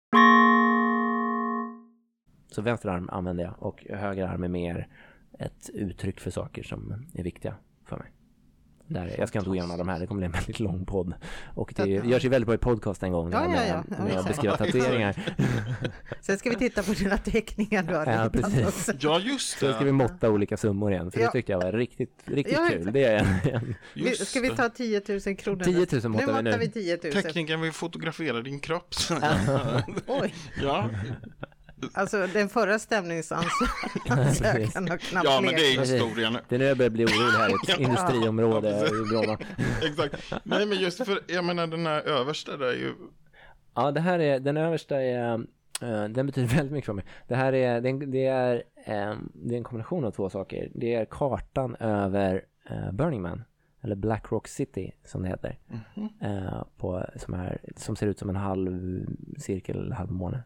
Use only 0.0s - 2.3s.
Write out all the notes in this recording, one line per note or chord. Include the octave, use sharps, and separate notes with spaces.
A#3 G#4 C6 C#6 A6 A#6